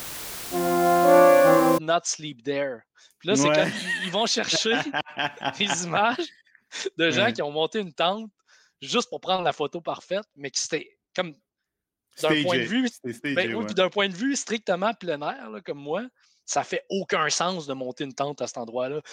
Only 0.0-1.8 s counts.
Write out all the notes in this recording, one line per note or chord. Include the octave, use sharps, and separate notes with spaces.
F3 C4 F4
D4 C#5
E3 C4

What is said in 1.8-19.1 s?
Not Sleep There. Puis là, c'est quand ils, vont chercher des images de gens qui ont monté une tente juste pour prendre la photo parfaite, mais qui c'était comme d'un point de vue, ben, d'un point de vue strictement plein air, comme moi, ça fait aucun sens de monter une tente à cet endroit-là.